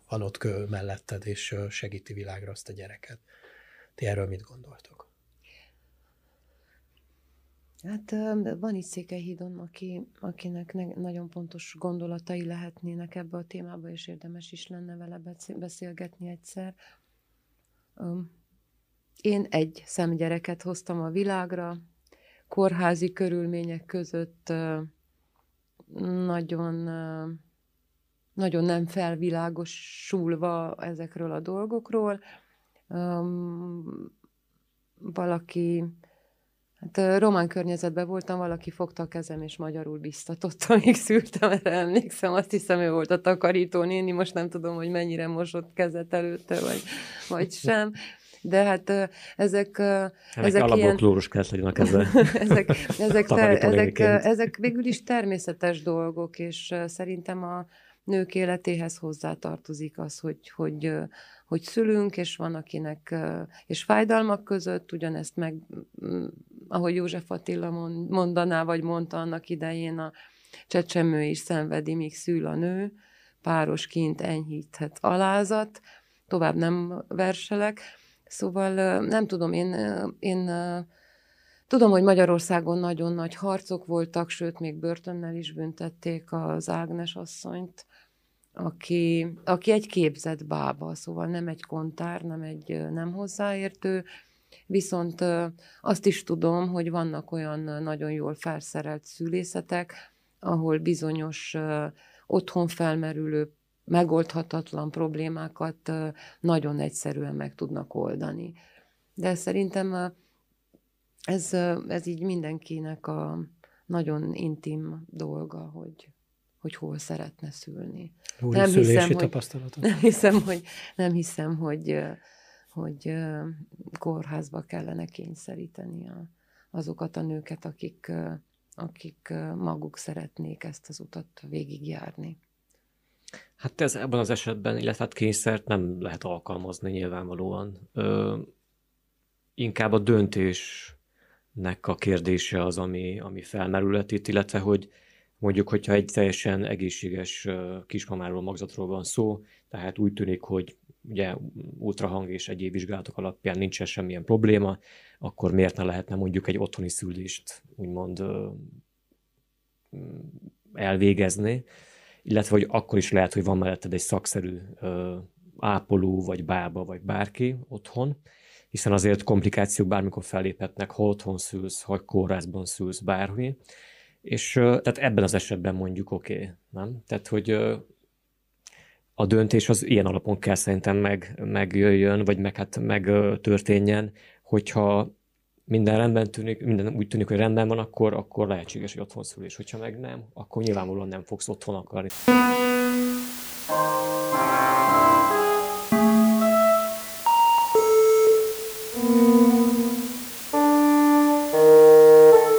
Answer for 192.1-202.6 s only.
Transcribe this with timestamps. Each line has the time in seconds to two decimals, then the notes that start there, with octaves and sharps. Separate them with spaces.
192.28 B3
193.69 D#3 C5 D6
194.32 A1 C3 C#4 A4 E5 G5 C6
194.87 C2 G2 A#2 E4
195.30 G#4
195.92 A3 G#4
196.40 E5
197.26 A#5
197.75 A4
198.94 A#3 B3
200.54 D4
201.53 D#3
202.32 A4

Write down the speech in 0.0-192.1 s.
van ott melletted, és segíti világra azt a gyereket. Ti erről mit gondoltok? Hát van itt Székelyhídon, aki, akinek nagyon pontos gondolatai lehetnének ebbe a témába, és érdemes is lenne vele beszélgetni egyszer. Én egy szemgyereket hoztam a világra, kórházi körülmények között nagyon, nagyon nem felvilágosulva ezekről a dolgokról. Valaki, hát román környezetben voltam, valaki fogta a kezem, és magyarul biztatott, amíg szültem, erre emlékszem, azt hiszem, ő volt a takarító néni, most nem tudom, hogy mennyire mosott kezet előtte, vagy, vagy sem de hát ezek... Ennek ezek ilyen... klórus kell legyen a kezbe. ezek, ezek, ter, ezek, ezek végül is természetes dolgok, és szerintem a nők életéhez hozzátartozik az, hogy, hogy, hogy szülünk, és van akinek, és fájdalmak között, ugyanezt meg, ahogy József Attila mondaná, vagy mondta annak idején, a csecsemő is szenvedi, míg szül a nő, párosként enyhíthet alázat, tovább nem verselek, Szóval nem tudom, én, én tudom, hogy Magyarországon nagyon nagy harcok voltak, sőt, még börtönnel is büntették az Ágnes asszonyt, aki, aki egy képzett bába, szóval nem egy kontár, nem egy nem hozzáértő, viszont azt is tudom, hogy vannak olyan nagyon jól felszerelt szülészetek, ahol bizonyos otthon felmerülő megoldhatatlan problémákat nagyon egyszerűen meg tudnak oldani. De szerintem ez, ez így mindenkinek a nagyon intim dolga, hogy, hogy hol szeretne szülni. Új nem hiszem, hogy, nem hiszem, hogy, nem hiszem, hogy, hogy kórházba kellene kényszeríteni a, azokat a nőket, akik, akik maguk szeretnék ezt az utat végigjárni. Hát ez ebben az esetben, illetve hát kényszert nem lehet alkalmazni nyilvánvalóan. Ö, inkább a döntésnek a kérdése az, ami, ami felmerülhet itt, illetve hogy mondjuk, hogyha egy teljesen egészséges kismamáról, magzatról van szó, tehát úgy tűnik, hogy ugye ultrahang és egyéb vizsgálatok alapján nincsen semmilyen probléma, akkor miért ne lehetne mondjuk egy otthoni szülést úgymond elvégezni illetve hogy akkor is lehet, hogy van melletted egy szakszerű ö, ápoló, vagy bába, vagy bárki otthon, hiszen azért komplikációk bármikor felléphetnek, ha otthon szülsz, ha kórházban szülsz, bármi. És tehát ebben az esetben mondjuk oké, okay, nem? Tehát, hogy a döntés az ilyen alapon kell szerintem meg, megjöjjön, vagy meg, hát megtörténjen, hogyha minden rendben tűnik, minden úgy tűnik, hogy rendben van, akkor, akkor lehetséges, hogy otthon szülés. Hogyha meg nem, akkor nyilvánvalóan nem fogsz otthon akarni